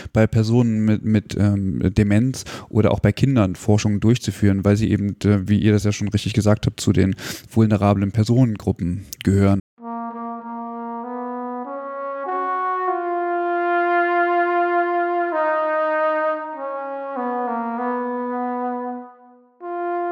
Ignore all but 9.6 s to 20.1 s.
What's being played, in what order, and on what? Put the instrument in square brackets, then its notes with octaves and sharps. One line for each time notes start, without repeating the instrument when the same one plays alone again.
[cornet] A#3
A#3
A#3
B3
C#4
F#4
F4
D#4
C#4
B3
A#3
B3
F4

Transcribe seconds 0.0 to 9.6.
bei Personen mit, mit ähm, Demenz oder auch bei Kindern Forschungen durchzuführen, weil sie eben, äh, wie ihr das ja schon richtig gesagt habt, zu den vulnerablen Personengruppen gehören.